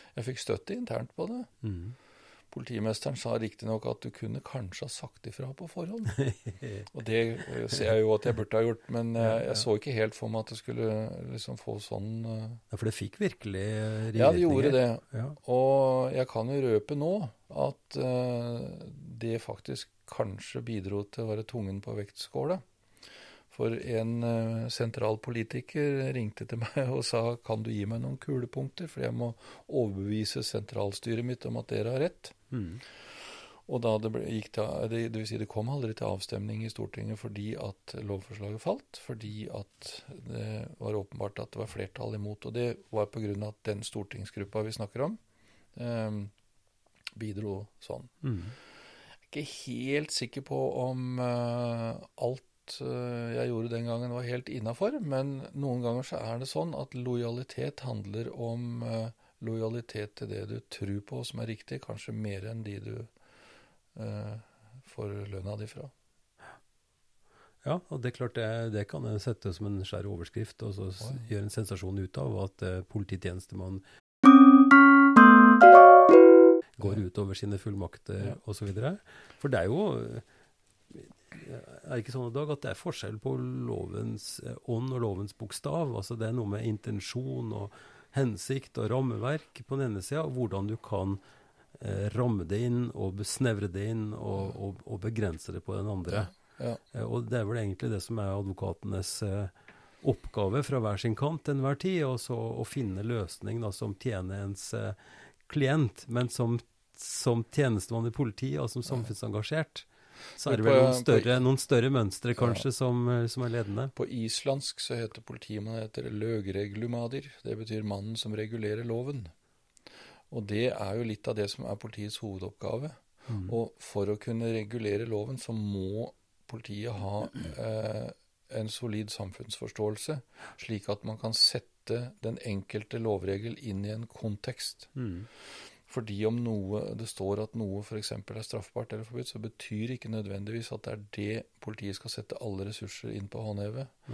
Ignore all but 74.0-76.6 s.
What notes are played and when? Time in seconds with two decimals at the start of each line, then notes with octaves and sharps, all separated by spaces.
74.24 C4 C#4 D6 D#6
74.71 C#4 C#6 F6 B6
75.16 A3 B3 C6 D#6 E6 G6
75.61 F#4 D5 F5 F6
75.73 C#5 D#5 C#6 D6
76.09 E4 F#4 B4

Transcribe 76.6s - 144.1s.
går ja. utover sine fullmakter ja. osv. For det er jo er det ikke sånn i dag at det er forskjell på lovens eh, ånd og lovens bokstav? Altså det er noe med intensjon og hensikt og rammeverk på den ene sida, og hvordan du kan eh, ramme det inn og besnevre det inn og, og, og begrense det på den andre. Ja. Eh, og det er vel egentlig det som er advokatenes eh, oppgave fra hver sin kant til enhver tid, og så å finne løsning da, som tjener ens eh, klient, men som som tjenestemann i politiet og som samfunnsengasjert, så er det vel noen større, noen større mønstre kanskje ja. som, som, er ledende. På islandsk så heter politimannen heter løgreglumadir. Det betyr mannen som regulerer loven. Og det er jo litt av det som er politiets hovedoppgave. Mm. Og for å kunne regulere loven, så må politiet ha eh, en solid samfunnsforståelse, slik at man kan sette den enkelte lovregel inn i en kontekst. Mm. Fordi om noe, det står at noe f.eks. er straffbart eller forbudt, så betyr ikke nødvendigvis at det er det politiet skal sette alle ressurser inn på å håndheve.